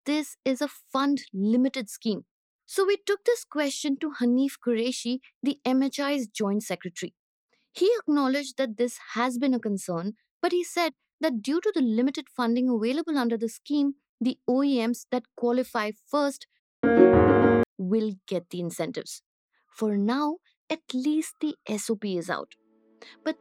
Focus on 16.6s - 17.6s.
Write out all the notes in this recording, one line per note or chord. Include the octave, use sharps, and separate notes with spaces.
A#3
F#3
G#2
A#3
A#3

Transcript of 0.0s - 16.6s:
this is a fund limited scheme. So we took this question to Hanif Qureshi, the MHI's joint secretary. He acknowledged that this has been a concern, but he said that due to the limited funding available under the scheme, the OEMs that qualify first